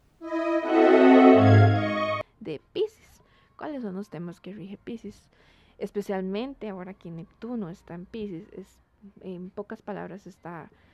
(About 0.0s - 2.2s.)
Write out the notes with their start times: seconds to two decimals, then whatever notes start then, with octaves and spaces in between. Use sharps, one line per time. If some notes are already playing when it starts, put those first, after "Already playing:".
0.19 E4 D#5
0.60 C4 F#4 A4 D#5 E5 F#5
1.32 G#2 F5 G#6
1.69 D#5 C#6